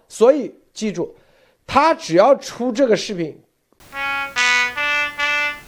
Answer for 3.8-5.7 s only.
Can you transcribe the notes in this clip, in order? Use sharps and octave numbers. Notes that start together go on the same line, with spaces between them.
C#4
B3
D4
D4